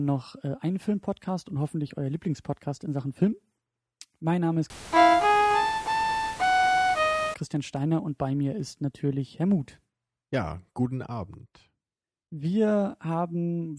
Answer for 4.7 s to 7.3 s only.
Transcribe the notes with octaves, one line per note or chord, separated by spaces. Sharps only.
E4 F5
G#4
A5
A5
F#5
D#5